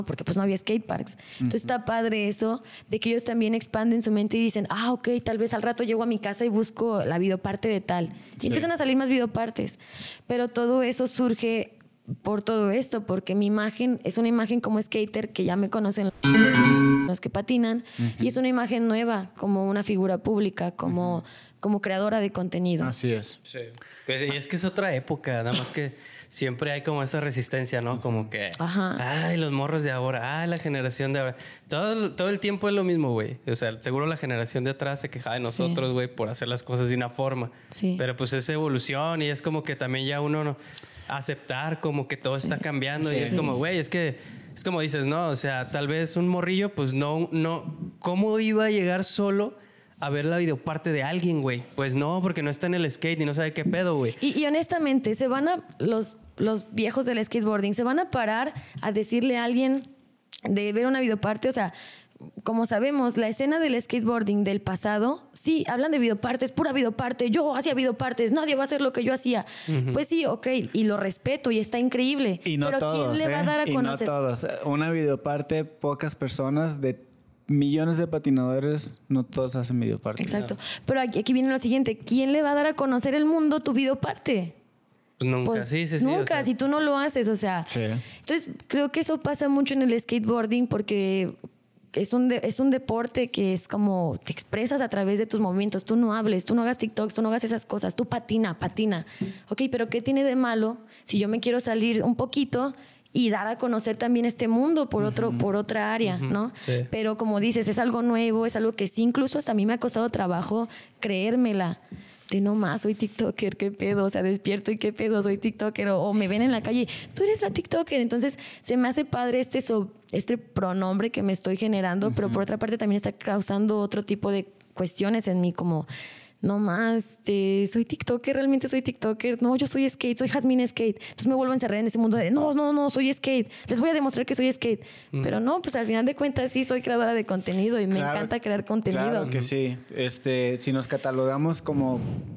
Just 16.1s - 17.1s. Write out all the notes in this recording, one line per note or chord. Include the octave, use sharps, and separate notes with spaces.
C#3
A3
C4
B2
C#3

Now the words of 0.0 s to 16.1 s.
Porque pues no había skateparks. Entonces está padre eso de que ellos también expanden su mente y dicen, ah, ok, tal vez al rato llego a mi casa y busco la videoparte de tal. Y Sí. empiezan a salir más videopartes. Pero todo eso surge por todo esto, porque mi imagen es una imagen como skater que ya me conocen